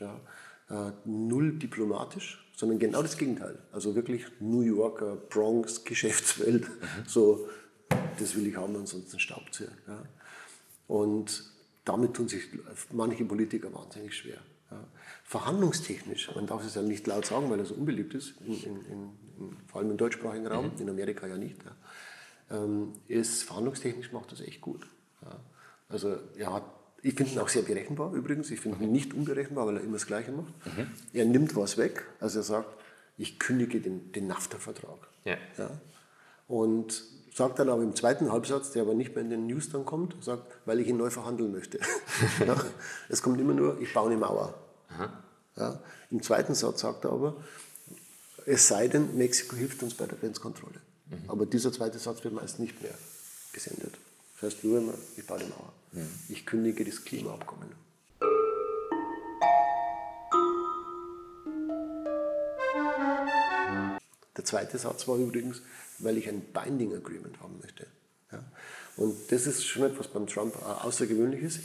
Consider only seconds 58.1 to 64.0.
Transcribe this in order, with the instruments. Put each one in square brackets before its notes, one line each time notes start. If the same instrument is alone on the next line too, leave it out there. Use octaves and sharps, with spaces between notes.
[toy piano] G#4 A4 B4
E4
E5 F5 G#5 A#5
F4 D#6 E6
[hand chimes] D#4
E5
D5
[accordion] C5
D4
C#4
A5
F#4
G2